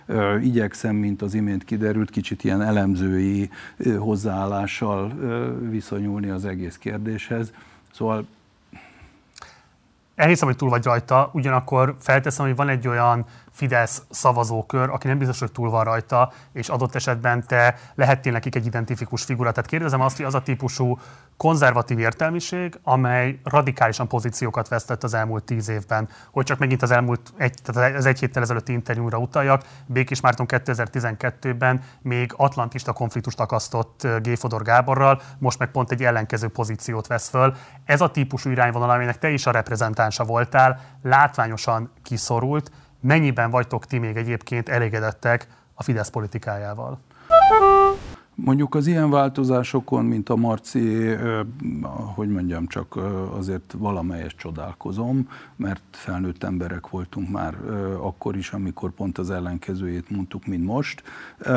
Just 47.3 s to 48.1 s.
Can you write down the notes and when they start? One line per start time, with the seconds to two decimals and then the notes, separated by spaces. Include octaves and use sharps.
47.32 E5
47.41 G5
47.51 A4
47.60 G4